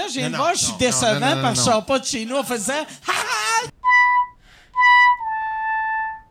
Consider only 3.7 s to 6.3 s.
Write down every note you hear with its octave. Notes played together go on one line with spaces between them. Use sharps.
B5
B5
A5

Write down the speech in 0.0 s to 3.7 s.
là, j'ai voir, je suis décevant non, non, non, parce que je non. sors pas de chez nous en faisant Ah ah,